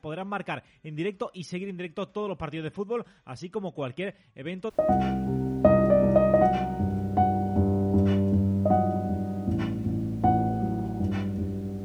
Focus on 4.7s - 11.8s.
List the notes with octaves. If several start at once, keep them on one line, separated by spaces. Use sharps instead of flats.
D#5
C2 F#5
C3
C2 D#5
D5
C2
D#5
D#5
F#3 F#5
G2
G2 F#5
G2
G2
G2
D#5
F#3 F#5
G2
A1
A1
A1 F#5
F#3
G2
G2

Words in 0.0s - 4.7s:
Podrás marcar en directo y seguir en directo todos los partidos de fútbol, así como cualquier evento